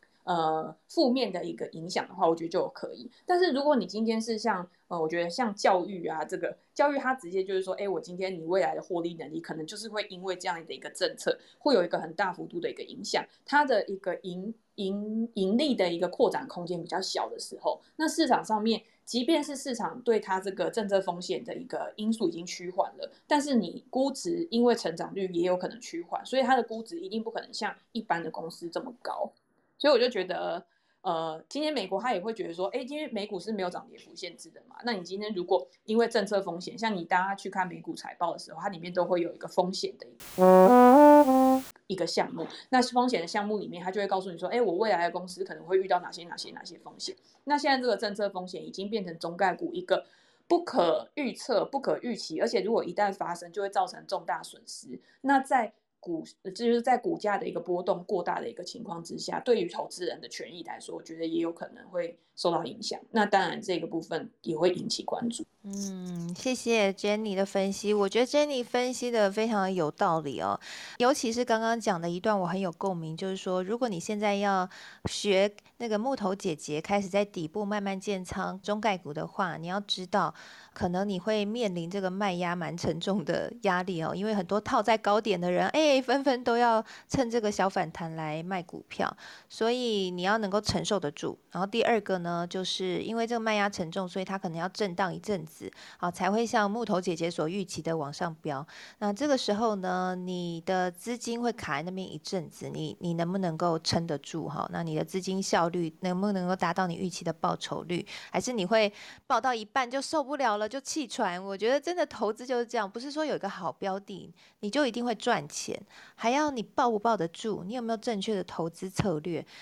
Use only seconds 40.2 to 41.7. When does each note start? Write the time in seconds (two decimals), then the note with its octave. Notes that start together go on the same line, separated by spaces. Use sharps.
40.39 F#3
40.68 B3
40.96 D4
41.25 C4